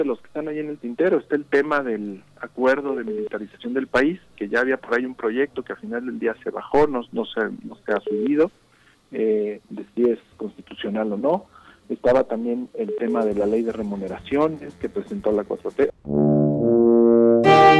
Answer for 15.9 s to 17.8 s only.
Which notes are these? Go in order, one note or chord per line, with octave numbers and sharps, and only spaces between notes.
D2
A#2
D#3 G4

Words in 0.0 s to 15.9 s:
los que están ahí en el tintero. Está el tema del acuerdo de militarización del país, que ya había por ahí un proyecto que al final del día se bajó, no, no, se, no se ha subido, eh, de si es constitucional o no. Estaba también el tema de la ley de remuneraciones que presentó la 4T.